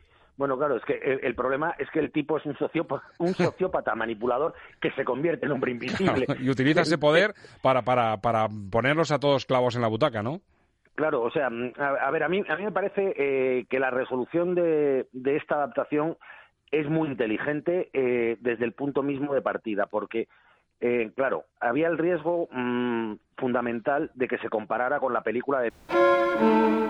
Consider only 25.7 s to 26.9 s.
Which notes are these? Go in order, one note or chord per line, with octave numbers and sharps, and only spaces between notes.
F4 C#5
A3 D#4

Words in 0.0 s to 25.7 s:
Bueno, claro, es que el, problema es que el tipo es un sociópata, un sociópata manipulador que se convierte en hombre invisible. y utiliza ese poder para, para, para ponerlos a todos clavos en la butaca, ¿no? Claro, o sea, a, ver, a mí, a mí me parece eh, que la resolución de, de, esta adaptación es muy inteligente eh, desde el punto mismo de partida, porque eh, claro, había el riesgo mm, fundamental de que se comparara con la película de